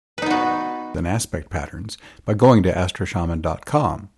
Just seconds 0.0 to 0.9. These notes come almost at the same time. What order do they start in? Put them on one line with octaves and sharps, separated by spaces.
B4 D#4 B3 F#4